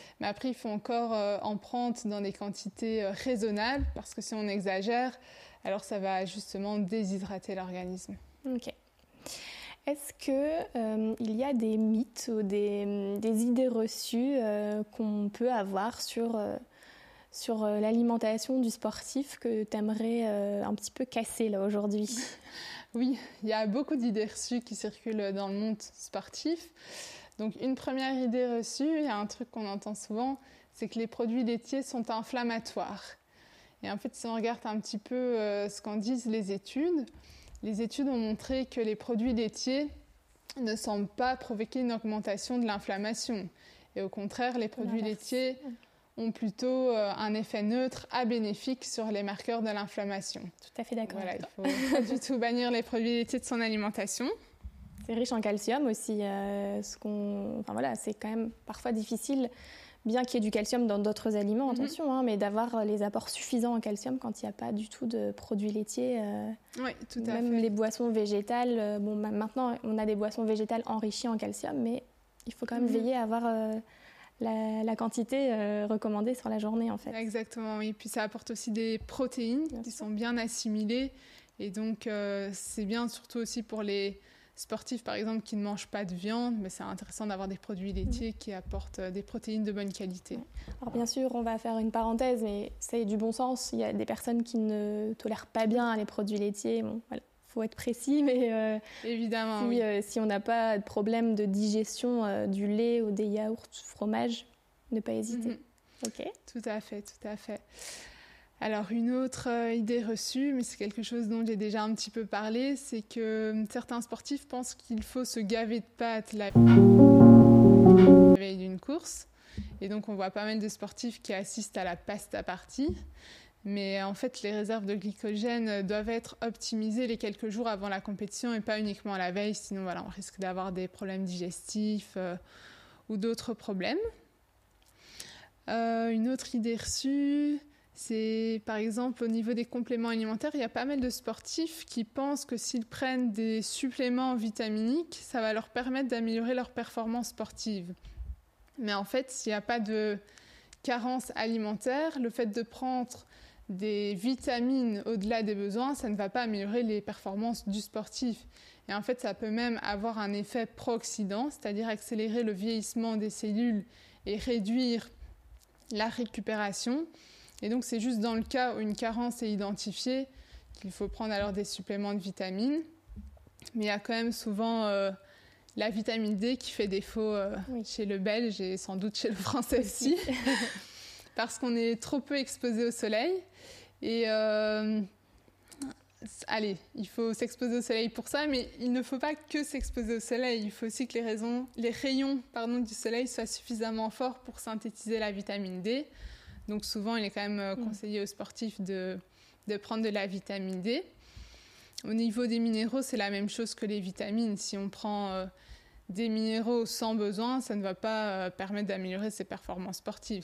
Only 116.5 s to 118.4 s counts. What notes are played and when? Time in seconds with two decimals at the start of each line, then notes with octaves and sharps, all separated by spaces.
116.55 A#2
116.76 G3
116.99 C#4
117.20 A#2
117.41 A#2
117.64 G3
117.85 F#3
118.06 C#4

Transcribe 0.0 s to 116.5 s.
mais après il faut encore euh, en prendre dans des quantités euh, raisonnables parce que si on exagère, alors ça va justement déshydrater l'organisme. Ok. Est-ce qu'il euh, y a des mythes ou des, idées reçues qu'on peut avoir sur, sur l'alimentation du sportif que tu aimerais un petit peu casser là aujourd'hui? Oui, il y a beaucoup d'idées reçues qui circulent dans le monde sportif. Donc une première idée reçue, il y a un truc qu'on entend souvent, c'est que les produits laitiers sont inflammatoires. Et en fait, si on regarde un petit peu euh, ce qu'en disent les études, les études ont montré que les produits laitiers ne semblent pas provoquer une augmentation de l'inflammation. Et au contraire, les produits laitiers ont plutôt euh, un effet neutre à bénéfique sur les marqueurs de l'inflammation. Tout à fait d'accord. Voilà, il faut pas du tout bannir les produits laitiers de son alimentation. C'est riche en calcium aussi. Euh, ce qu'on, enfin voilà, c'est quand même parfois difficile, bien qu'il y ait du calcium dans d'autres aliments, mhm. attention, hein, mais d'avoir les apports suffisants en calcium quand il n'y a pas du tout de produits laitiers. Euh, oui, tout à même les boissons végétales. Euh, bon, maintenant, on a des boissons végétales enrichies en calcium, mais il faut quand même mhm. veiller à avoir la, quantité recommandée sur la journée, en fait. Exactement, oui. Puis ça apporte aussi des protéines qui sont bien assimilées. Et donc, c'est bien surtout aussi pour les sportifs, par exemple, qui ne mangent pas de viande, mais c'est intéressant d'avoir des produits laitiers qui apportent euh, des protéines de bonne qualité. Alors bien sûr, on va faire une parenthèse, mais c'est du bon sens. Il y a des personnes qui ne tolèrent pas bien les produits laitiers. Bon, voilà faut être précis, mais euh, évidemment, si, oui. Euh, si on n'a pas de problème de digestion du lait ou des yaourts, du fromage, ne pas hésiter. Mhm. Ok. Tout à fait, tout à fait. Alors une autre euh, idée reçue, mais c'est quelque chose dont j'ai déjà un petit peu parlé, c'est que hum, certains sportifs pensent qu'il faut se gaver de pâtes la